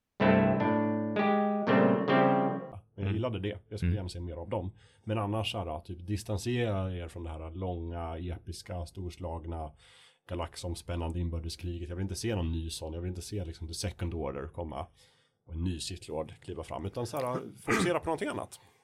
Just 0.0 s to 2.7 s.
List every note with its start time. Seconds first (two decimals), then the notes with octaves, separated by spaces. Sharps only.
0.20 C2 G2 A3 C4 E4 A4
0.60 A2 D4
1.16 G#3 G4
1.67 A#2 C#3 G3 A3 C4 G4
2.08 C#3 F3 G3 C4 E4 G4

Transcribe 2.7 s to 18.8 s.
Men jag Mm. gillade det, jag skulle Mm. gärna se mer av dem. Men annars här, typ distansera er från det här långa, episka, storslagna galaxomspännande inbördeskriget. Jag vill inte se någon ny sån, jag vill inte se liksom the second order komma och en ny Sith-lord kliva fram, utan så här, fokusera på någonting annat.